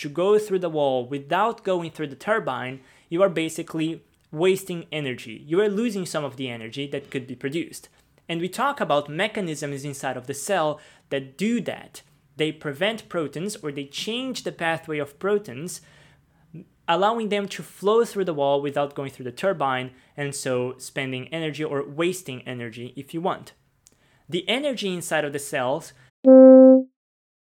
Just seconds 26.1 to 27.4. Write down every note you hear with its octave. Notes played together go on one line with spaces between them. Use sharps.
C4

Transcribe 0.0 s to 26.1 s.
to go through the wall without going through the turbine, you are basically wasting energy. You are losing some of the energy that could be produced. And we talk about mechanisms inside of the cell that do that. They prevent protons or they change the pathway of protons allowing them to flow through the wall without going through the turbine, and so spending energy or wasting energy if you want. The energy inside of the cells